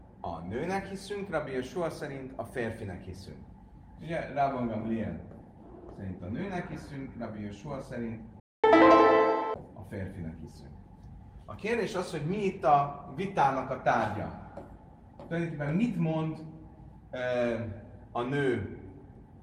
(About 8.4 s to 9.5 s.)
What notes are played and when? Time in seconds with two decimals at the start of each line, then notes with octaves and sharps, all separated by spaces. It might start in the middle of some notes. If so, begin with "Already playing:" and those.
8.64 A4
8.73 E4
8.82 C5
8.91 E5
9.00 A4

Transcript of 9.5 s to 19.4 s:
a férfinek hiszünk. A kérdés az, hogy mi itt a vitának a tárgya. Tulajdonképpen mit mond e, a nő,